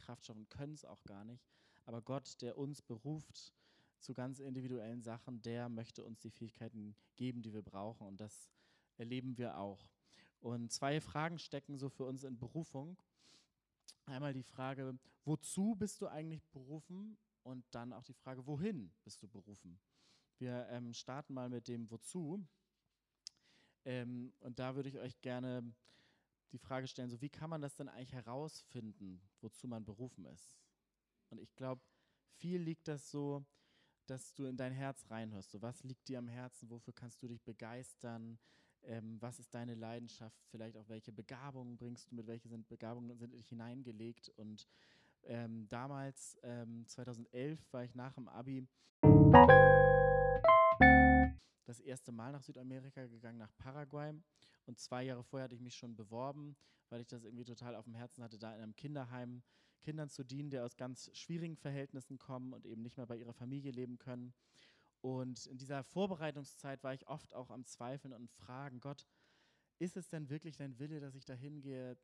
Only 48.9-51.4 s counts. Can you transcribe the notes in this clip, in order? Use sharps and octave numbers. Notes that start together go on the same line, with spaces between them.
A#1 F#2 A2 D3 D#4
E2 B3 C#5 G#5 A#5 B5
G1 B4 C5 G5 G#6
E5 C6
D2 C4 F#5 A6 C#7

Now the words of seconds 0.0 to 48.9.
Kraft schaffen, können es auch gar nicht. Aber Gott, der uns beruft zu ganz individuellen Sachen, der möchte uns die Fähigkeiten geben, die wir brauchen. Und das erleben wir auch. Und zwei Fragen stecken so für uns in Berufung. Einmal die Frage, wozu bist du eigentlich berufen? Und dann auch die Frage, wohin bist du berufen? Wir ähm, starten mal mit dem Wozu. Ähm, und da würde ich euch gerne die Frage stellen, so wie kann man das denn eigentlich herausfinden, wozu man berufen ist? Und ich glaube, viel liegt das so, dass du in dein Herz reinhörst. So, was liegt dir am Herzen? Wofür kannst du dich begeistern? Ähm, was ist deine Leidenschaft? Vielleicht auch welche Begabungen bringst du mit? Welche sind Begabungen sind in dich hineingelegt? Und ähm, damals, ähm, 2011, war ich nach dem Abi